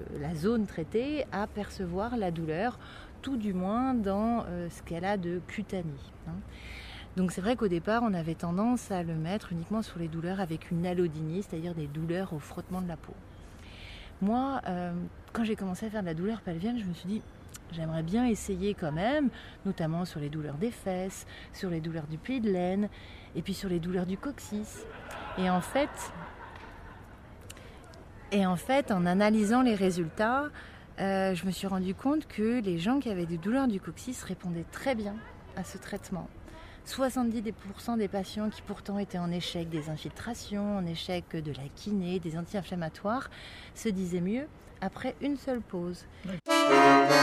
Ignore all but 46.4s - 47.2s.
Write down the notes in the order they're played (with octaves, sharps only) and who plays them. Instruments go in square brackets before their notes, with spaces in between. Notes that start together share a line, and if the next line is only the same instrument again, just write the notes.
[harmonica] D4 E4
[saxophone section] C#3 [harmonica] D#4 F4
[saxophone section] C#3
[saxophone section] D3 [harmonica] C#4 D#4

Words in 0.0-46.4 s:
la zone traitée à percevoir la douleur, tout du moins dans euh, ce qu'elle a de cutané. hein. Donc c'est vrai qu'au départ, on avait tendance à le mettre uniquement sur les douleurs avec une allodynie, c'est-à-dire des douleurs au frottement de la peau. Moi, euh, quand j'ai commencé à faire de la douleur pelvienne, je me suis dit, j'aimerais bien essayer quand même, notamment sur les douleurs des fesses, sur les douleurs du pli de laine, et puis sur les douleurs du coccyx. Et en fait, et en fait, en analysant les résultats, euh, je me suis rendu compte que les gens qui avaient des douleurs du coccyx répondaient très bien à ce traitement. 70% des patients qui pourtant étaient en échec des infiltrations, en échec de la kiné, des anti-inflammatoires, se disaient mieux après une seule pause.